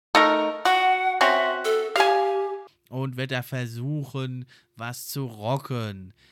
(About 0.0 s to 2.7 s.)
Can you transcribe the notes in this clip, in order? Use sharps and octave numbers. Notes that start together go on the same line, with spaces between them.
A3 D#4 A#4
F#4 F#5
C4 C#4 F#4 E5
A4
G4 F5 G#5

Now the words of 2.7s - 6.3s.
und wird da versuchen, was zu rocken.